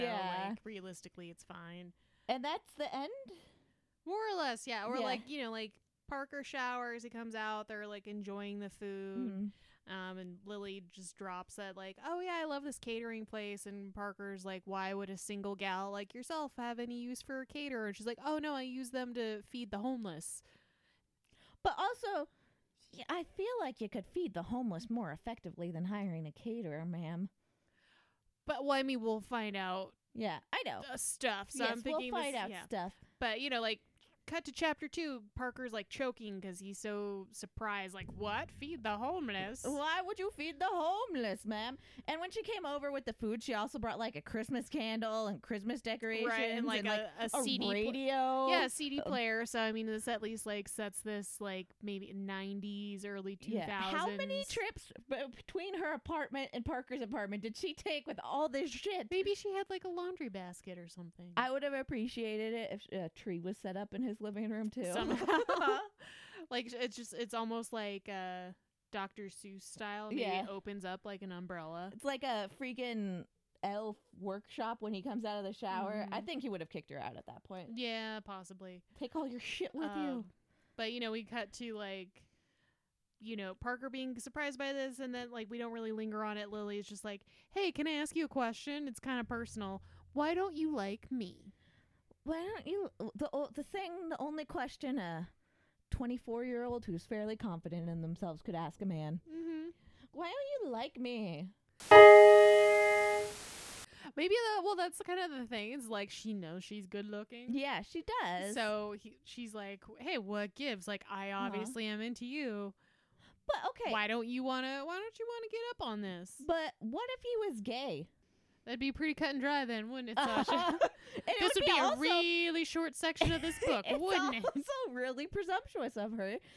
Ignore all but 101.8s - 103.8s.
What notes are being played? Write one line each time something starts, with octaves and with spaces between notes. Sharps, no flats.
G#4 D#5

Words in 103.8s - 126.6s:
Maybe the well, that's kind of the thing. It's like she knows she's good looking. yeah she does So he, she's like, "Hey, what gives? Like, I obviously am into you. but okay Why don't you want to? Why don't you want to get up on this? but what if he was gay That'd be pretty cut and dry, then, wouldn't it, Sasha? It this would be be, a really short section of this book, wouldn't it? also really presumptuous of her